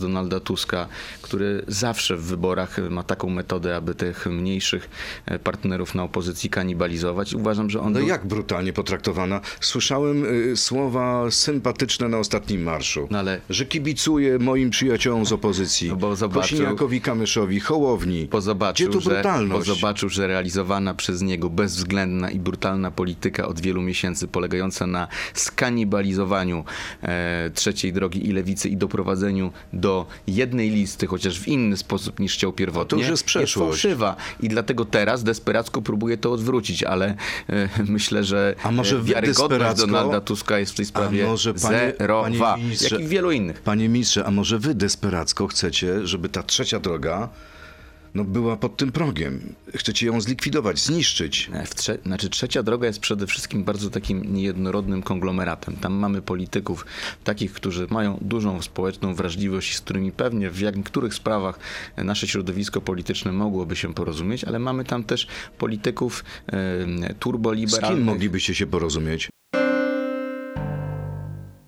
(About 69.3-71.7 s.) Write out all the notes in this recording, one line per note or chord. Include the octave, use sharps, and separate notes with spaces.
C4 D4
G1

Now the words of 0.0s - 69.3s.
Donalda Tuska, który zawsze w wyborach ma taką metodę, aby tych mniejszych e, partnerów na opozycji kanibalizować. Uważam, że on No był- jak brutalnie potraktowana? Słyszałem y, słowa sympatyczne na ostatnim marszu. No ale- Że kibicuję moim przyjaciołom z opozycji. No bo zobaczył- Kosiniakowi, Kamyszowi, Hołowni. bo zobaczył, Gdzie tu że, brutalność? bo zobaczył, że realizowana przez niego bezwzględna i brutalna polityka od wielu miesięcy, polegająca na skanibalizowaniu e, trzeciej drogi i lewicy i doprowadzeniu do jednej listy, chociaż w inny sposób niż chciał pierwotnie, to już jest przeszłość. fałszywa. I dlatego teraz desperacko próbuje to odwrócić, ale e, myślę, że A może e, wiarygodność Donalda Tuska jest w tej sprawie A może panie- zerowa, panie jak i wielu innych. Panie ministrze, a może wy desperacko chcecie, żeby ta trzecia droga no, była pod tym progiem? Chcecie ją zlikwidować, zniszczyć? W trze- znaczy trzecia droga jest przede wszystkim bardzo takim niejednorodnym konglomeratem. Tam mamy polityków, takich, którzy mają dużą społeczną wrażliwość, z którymi pewnie w niektórych sprawach nasze środowisko polityczne mogłoby się porozumieć, ale mamy tam też polityków e, Z turboliberalnych. kim moglibyście się porozumieć?